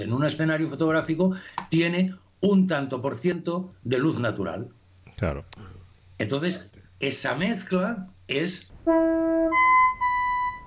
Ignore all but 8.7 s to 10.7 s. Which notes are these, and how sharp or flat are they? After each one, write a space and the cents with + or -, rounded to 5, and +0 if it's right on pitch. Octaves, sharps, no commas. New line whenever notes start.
E4 -15
C6 -45
B5 +5